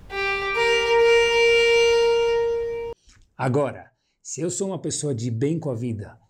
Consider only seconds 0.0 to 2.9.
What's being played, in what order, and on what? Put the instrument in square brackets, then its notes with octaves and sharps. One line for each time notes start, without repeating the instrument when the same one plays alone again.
[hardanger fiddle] G4
A#4
A#4